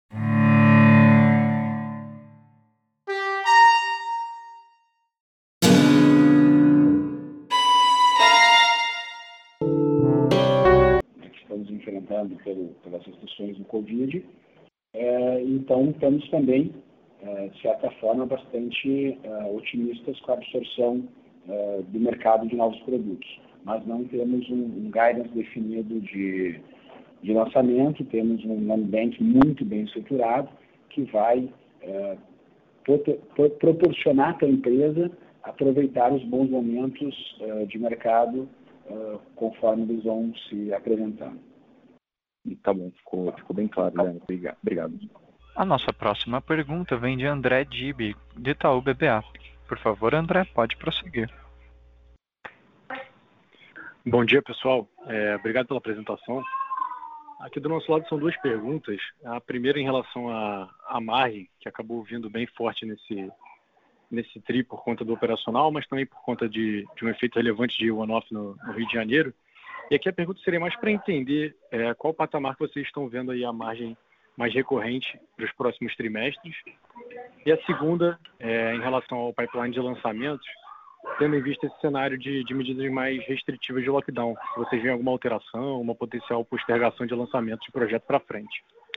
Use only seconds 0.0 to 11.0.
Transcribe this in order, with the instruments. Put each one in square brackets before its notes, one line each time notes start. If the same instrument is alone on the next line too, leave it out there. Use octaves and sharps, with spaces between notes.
[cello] A2 D3
[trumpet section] G4
A#5
[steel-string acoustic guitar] F2 B2 D3 G#3 B3 C#4
[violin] B5
F5 A#5
[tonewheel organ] D3 E3 A4
[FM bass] C3
[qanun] G3 [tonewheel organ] C#5
[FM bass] C2 [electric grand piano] F#4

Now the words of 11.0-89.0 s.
né, que estamos enfrentando pelo, pelas restrições do Covid. Uh, então, estamos também, de certa forma, bastante otimistas com a absorção do mercado de novos produtos. Mas não temos um, um guidance definido de, de lançamento, temos um bank muito bem estruturado, que vai é, proporcionar para a empresa aproveitar os bons momentos é, de mercado é, conforme eles vão se apresentando. Tá bom, ficou, ficou bem claro, Leandro. Obrigado. A nossa próxima pergunta vem de André Dibi, de Itaú BBA. Por favor, André, pode prosseguir. Bom dia, pessoal. É, obrigado pela apresentação. Aqui do nosso lado são duas perguntas. A primeira em relação à, à margem, que acabou vindo bem forte nesse, nesse TRI por conta do operacional, mas também por conta de, de um efeito relevante de one-off no, no, Rio de Janeiro. E aqui a pergunta seria mais para entender é, qual patamar que vocês estão vendo aí a margem mais recorrente para os próximos trimestres. E a segunda, é, em relação ao pipeline de lançamentos, tendo em vista esse cenário de, de medidas mais restritivas de lockdown? Se vocês veem alguma alteração, uma potencial postergação de lançamento de projeto para frente.